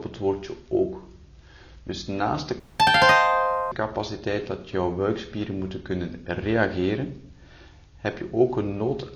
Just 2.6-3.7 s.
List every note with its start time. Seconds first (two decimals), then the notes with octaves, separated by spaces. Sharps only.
2.80 A5
2.87 G5
2.94 F5
3.02 C5
3.09 D#5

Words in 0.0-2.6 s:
het woordje ook. Dus naast de